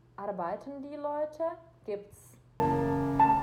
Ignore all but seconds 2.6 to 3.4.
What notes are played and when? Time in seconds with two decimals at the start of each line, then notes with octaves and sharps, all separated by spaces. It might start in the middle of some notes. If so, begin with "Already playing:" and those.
Already playing: F#2 C#3 E3 A#3 A5
3.20 A5